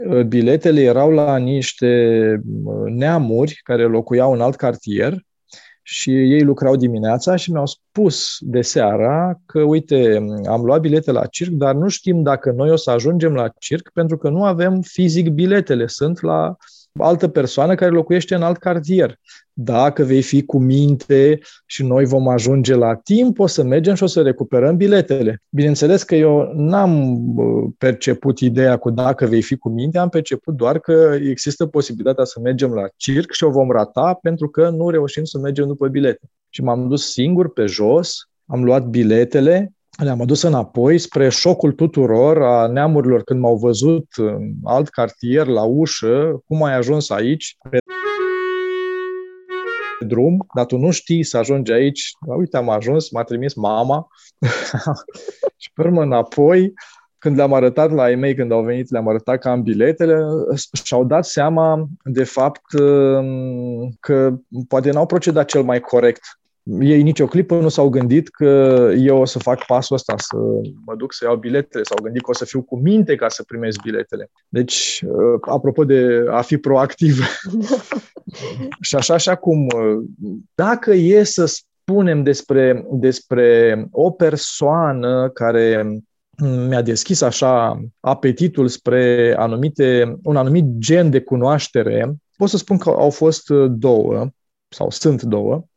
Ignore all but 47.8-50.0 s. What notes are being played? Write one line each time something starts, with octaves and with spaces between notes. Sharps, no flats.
F#4
G#4
F#4
F#4
A#4
G#4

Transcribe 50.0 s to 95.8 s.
drum, dar tu nu știi să ajungi aici. Da, uite, am ajuns, m-a trimis mama și pe urmă înapoi, când le-am arătat la ei când au venit, le-am arătat că am biletele, și-au dat seama, de fapt, că poate n-au procedat cel mai corect ei nicio clipă nu s-au gândit că eu o să fac pasul ăsta, să mă duc să iau biletele, s-au gândit că o să fiu cu minte ca să primesc biletele. Deci, uh, apropo de a fi proactiv, și așa și acum, uh, dacă e să spunem despre, despre o persoană care mi-a deschis așa apetitul spre anumite, un anumit gen de cunoaștere, pot să spun că au fost două, sau sunt două.